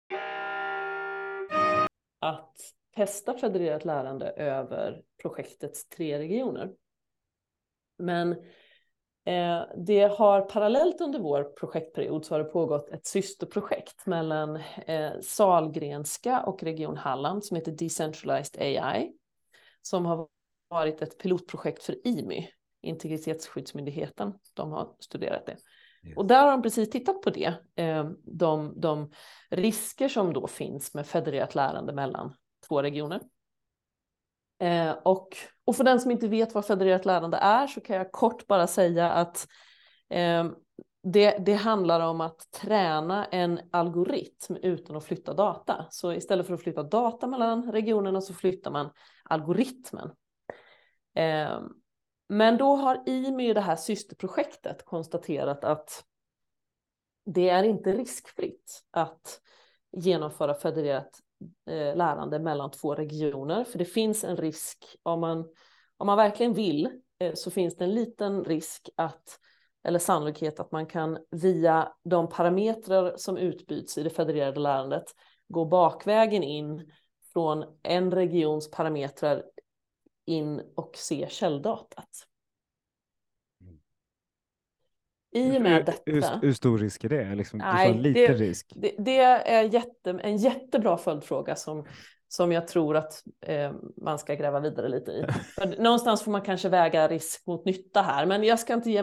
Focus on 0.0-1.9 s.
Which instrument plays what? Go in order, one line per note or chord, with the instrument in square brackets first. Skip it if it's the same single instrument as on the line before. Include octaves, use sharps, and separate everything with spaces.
[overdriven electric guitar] G4 D#5
[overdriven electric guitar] F#3 D#4 [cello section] D#5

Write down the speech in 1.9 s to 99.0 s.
att testa federerat lärande över projektets tre regioner. Men det har parallellt under vår projektperiod så har det pågått ett systerprojekt mellan eh, Salgrenska och Region Halland som heter Decentralized AI som har varit ett pilotprojekt för IMY, Integritetsskyddsmyndigheten. De har studerat det. Yes. Och där har de precis tittat på det, eh, de, de risker som då finns med federerat lärande mellan två regioner. Eh, och, och för den som inte vet vad federerat lärande är så kan jag kort bara säga att eh, det, det, handlar om att träna en algoritm utan att flytta data. Så istället för att flytta data mellan regionerna så flyttar man algoritmen. Eh, men då har IMY, det här systerprojektet, konstaterat att det är inte riskfritt att genomföra federerat eh, lärande mellan två regioner. För det finns en risk, om man, om man verkligen vill, eh, så finns det en liten risk att eller sannolikhet att man kan via de parametrar som utbyts i det federerade lärandet gå bakvägen in från en regions parametrar in och se källdatat. I och med detta. Hur, hur, stor risk är det? Liksom, nej, lite det, risk. Det, det, är jätte, en jättebra följdfråga som, som jag tror att eh, man ska gräva vidare lite i. För någonstans får man kanske väga risk mot nytta här, men jag ska inte ge